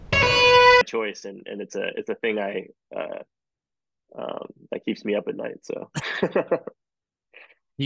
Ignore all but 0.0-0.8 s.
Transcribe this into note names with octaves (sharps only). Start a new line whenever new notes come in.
C#5
B4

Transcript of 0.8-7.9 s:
choice and and it's a it's a thing i uh um that keeps me up at night so Do